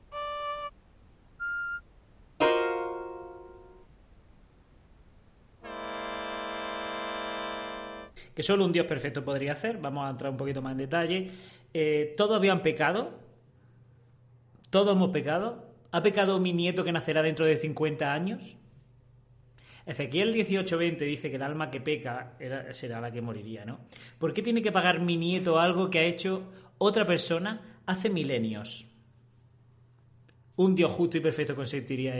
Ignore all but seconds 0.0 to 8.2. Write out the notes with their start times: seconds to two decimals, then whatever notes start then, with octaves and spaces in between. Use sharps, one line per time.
0.13 D5
1.40 F6
2.40 F4 F#4 A#4 C5 D#5 F5
5.64 G#3 A#3 E4 C5 D5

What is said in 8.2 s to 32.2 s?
que solo un Dios perfecto podría hacer. Vamos a entrar un poquito más en detalle. Eh, todos habían pecado. Todos hemos pecado. ¿Ha pecado mi nieto que nacerá dentro de 50 años? Ezequiel 18:20 dice que el alma que peca será la que moriría, ¿no? ¿Por qué tiene que pagar mi nieto algo que ha hecho otra persona hace milenios? ¿Un Dios justo y perfecto consentiría